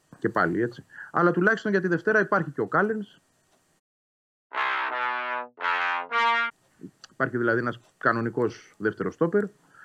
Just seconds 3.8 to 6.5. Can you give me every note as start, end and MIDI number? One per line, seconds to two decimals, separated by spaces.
4.53 4.86 36
4.90 5.38 47
5.59 5.99 41
6.11 6.46 58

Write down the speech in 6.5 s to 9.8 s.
Υπάρχει δηλαδή ένας κανονικός δεύτερος στόπερ.